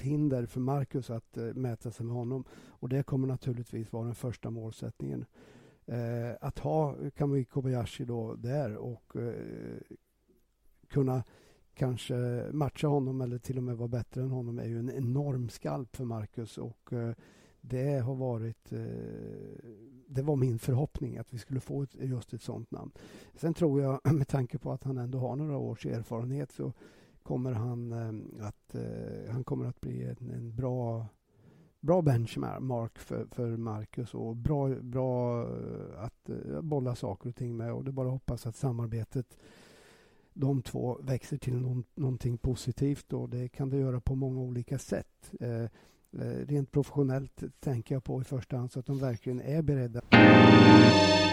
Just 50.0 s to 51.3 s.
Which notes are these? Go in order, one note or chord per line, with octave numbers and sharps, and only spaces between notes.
G2 A#2 F3 F#3 G#3 C4 D#4 A5